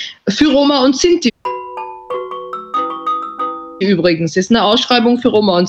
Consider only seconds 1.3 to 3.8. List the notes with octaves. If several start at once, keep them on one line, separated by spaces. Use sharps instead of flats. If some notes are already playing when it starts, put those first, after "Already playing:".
F#4 B4 B5
A5
F#4 B4 C#6
C#6
E6
C#4 E4 B4 D#6
C#6
D#6
E6
C#4 E4 B4 D#6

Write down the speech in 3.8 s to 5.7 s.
übrigens. Ist eine Ausschreibung für Roma und